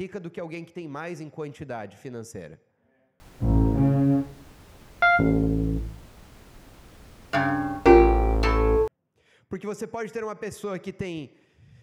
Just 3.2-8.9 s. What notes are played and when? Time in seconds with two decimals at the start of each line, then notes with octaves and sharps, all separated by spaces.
3.42 A1
3.76 C#3
5.02 F5
5.19 A1
7.33 G2 C#3
7.86 A1 C#4 F4 G4 A#4
8.43 A2 A4 A5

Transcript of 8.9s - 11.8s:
Porque você pode ter uma pessoa que tem